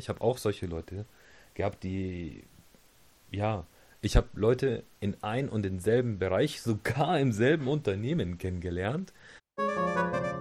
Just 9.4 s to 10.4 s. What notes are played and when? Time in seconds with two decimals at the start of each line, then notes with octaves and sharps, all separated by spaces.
9.58 G#3 C#5
9.68 D5
9.76 F3 C#5
9.86 D5
9.95 F3 B4 C#5
10.12 C#3 C5 D5
10.23 D5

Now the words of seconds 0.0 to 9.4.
Ich habe auch solche Leute gehabt, die ja, ich habe Leute in ein und denselben Bereich, sogar im selben Unternehmen kennengelernt.